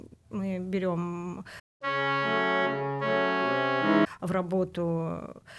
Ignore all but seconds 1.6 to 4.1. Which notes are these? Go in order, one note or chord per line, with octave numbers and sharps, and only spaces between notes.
C#3 C#4
F#3 A3
C#3
F#3 A3 C#4
C3
E3 G#3 D#4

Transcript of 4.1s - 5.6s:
в работу,